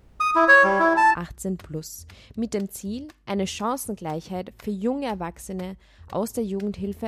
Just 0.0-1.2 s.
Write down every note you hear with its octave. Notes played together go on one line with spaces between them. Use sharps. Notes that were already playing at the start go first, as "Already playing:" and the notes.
D#6
E4
C#5
G3
E4
A5